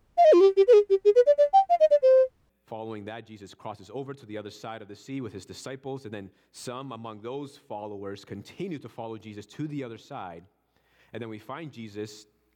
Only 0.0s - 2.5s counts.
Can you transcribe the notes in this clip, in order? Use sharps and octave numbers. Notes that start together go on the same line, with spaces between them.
F5
D#5
F4
G4
G4
B4
G#4
G4
G#4
B4
D5
D5
G5
F5
D#5
D5
C5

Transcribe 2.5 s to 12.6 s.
Following that, Jesus crosses over to the other side of the sea with his disciples, and then some among those followers continue to follow Jesus to the other side. And then we find Jesus